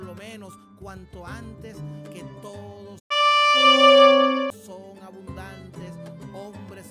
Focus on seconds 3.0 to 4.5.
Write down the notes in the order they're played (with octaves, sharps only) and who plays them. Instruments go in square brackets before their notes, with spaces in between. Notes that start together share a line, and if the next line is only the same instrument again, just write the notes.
[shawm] D5
[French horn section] C4 C#5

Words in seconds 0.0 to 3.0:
lo menos cuanto antes que todos